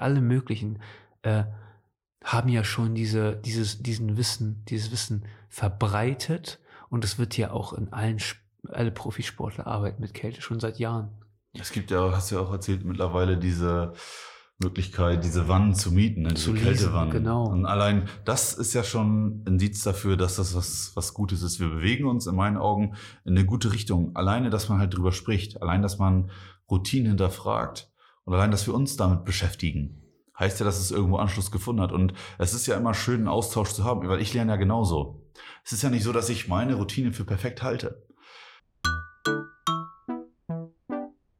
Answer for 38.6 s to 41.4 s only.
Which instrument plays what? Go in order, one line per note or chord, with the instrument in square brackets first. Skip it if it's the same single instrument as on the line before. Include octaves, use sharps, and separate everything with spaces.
[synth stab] E2 [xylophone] D6 F#6
[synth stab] D3 A3 E4 A4 [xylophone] D6 F#6
[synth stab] E3 [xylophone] C#6 E6
[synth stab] B3 E4
E3
B3 D4 G4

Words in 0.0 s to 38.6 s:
alle möglichen äh, haben ja schon diese, dieses, diesen Wissen, dieses Wissen verbreitet und es wird ja auch in allen, Sp- alle Profisportler arbeiten mit Kälte schon seit Jahren. es gibt ja, hast du ja auch erzählt, mittlerweile diese Möglichkeit, diese Wannen zu mieten, ne? diese Zu Kältewannen. genau. Und allein das ist ja schon ein Indiz dafür, dass das was, was Gutes ist. Wir bewegen uns in meinen Augen in eine gute Richtung. Alleine, dass man halt drüber spricht, allein, dass man Routinen hinterfragt und allein, dass wir uns damit beschäftigen, heißt ja, dass es irgendwo Anschluss gefunden hat. Und es ist ja immer schön, einen Austausch zu haben, weil ich lerne ja genauso. Es ist ja nicht so, dass ich meine Routine für perfekt halte.